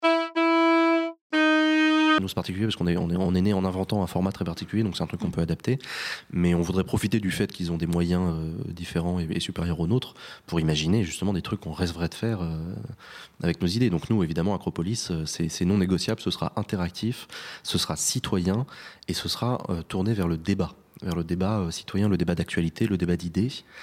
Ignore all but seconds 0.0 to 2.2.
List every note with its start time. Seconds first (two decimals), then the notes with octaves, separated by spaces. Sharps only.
0.02 E4
0.35 E4
1.33 D#4